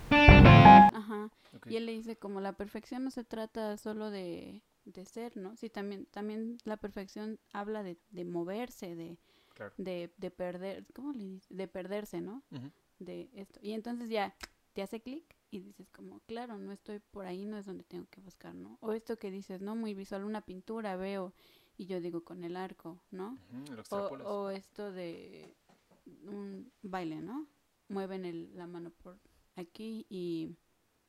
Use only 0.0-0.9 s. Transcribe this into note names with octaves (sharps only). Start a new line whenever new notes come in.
D4
F#1 C2
A2 D3 F3 C4 F4
G3 G#5